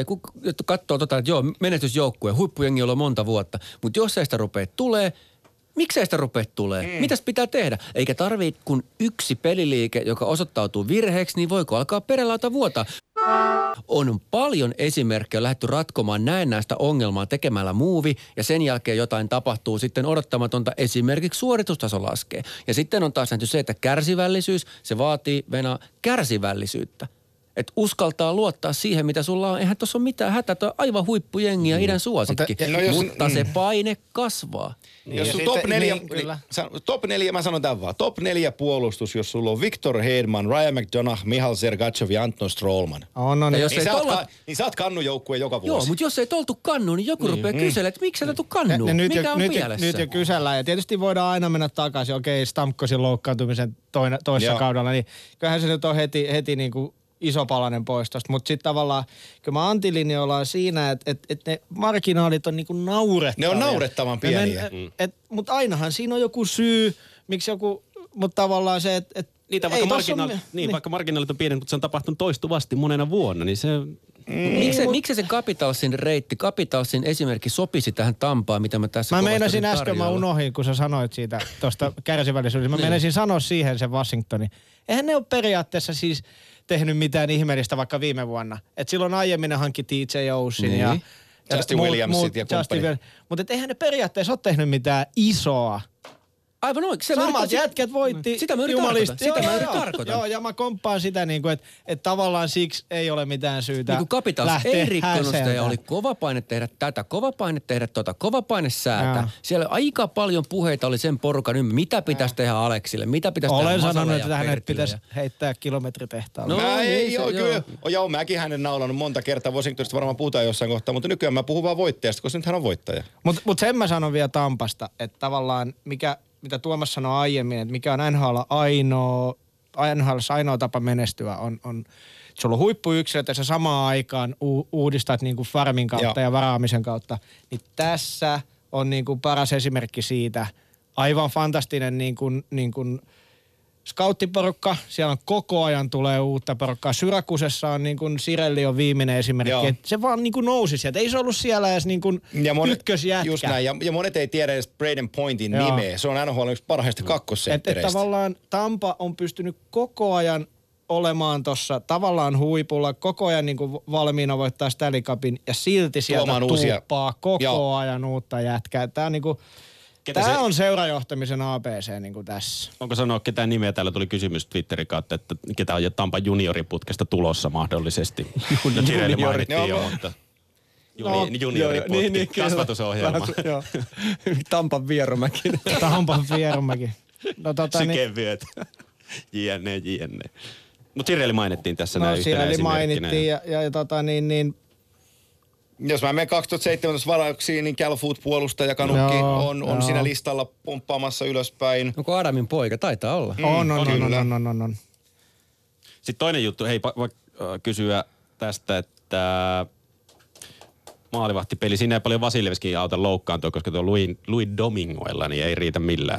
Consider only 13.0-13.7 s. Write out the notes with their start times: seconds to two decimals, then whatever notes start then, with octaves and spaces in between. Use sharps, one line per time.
13.17 A4
13.22 F#4
13.27 A3
13.31 G4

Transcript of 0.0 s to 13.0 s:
Ja kun katsoo tota, että joo, menestysjoukkue, huippujengi on ollut monta vuotta. Mutta jos ei sitä rupea tulee, miksei sitä rupea tulee? Mm. Mitäs pitää tehdä? Eikä tarvii kun yksi peliliike, joka osoittautuu virheeksi, niin voiko alkaa perälauta vuota?